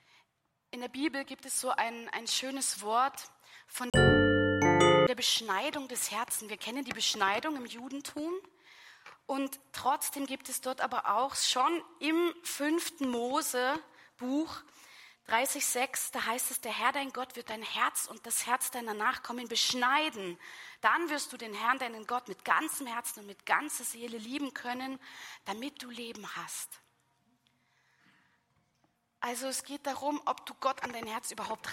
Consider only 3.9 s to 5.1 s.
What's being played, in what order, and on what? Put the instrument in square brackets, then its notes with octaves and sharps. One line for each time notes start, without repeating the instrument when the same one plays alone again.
[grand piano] F#1 F#4 [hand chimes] A4 C5 [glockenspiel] F6 A6 F#7
[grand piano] G2
[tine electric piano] D3 F3 [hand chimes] A5 B6 [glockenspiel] C#7
[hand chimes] F4 G#4 C5 [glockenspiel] D#6 C7 F#7